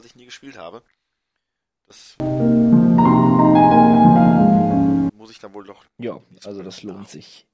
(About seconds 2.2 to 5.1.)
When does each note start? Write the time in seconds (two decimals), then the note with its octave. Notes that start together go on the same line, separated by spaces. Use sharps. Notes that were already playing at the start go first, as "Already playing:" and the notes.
Already playing: C3 D#4
2.40 A#3
2.72 F3
2.98 A#5
3.05 C3 C6
3.38 D#4 A#5
3.55 G#5
3.71 A#3 G#5
3.93 G#5
4.04 F3
4.16 F5
4.38 G#2
4.70 C#4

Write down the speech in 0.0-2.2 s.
ich nie gespielt habe. Das